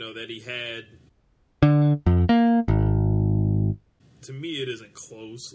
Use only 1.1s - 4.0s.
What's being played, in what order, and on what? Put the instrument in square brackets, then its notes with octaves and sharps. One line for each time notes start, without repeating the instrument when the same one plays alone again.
[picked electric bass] D3
F2
A#3
G#1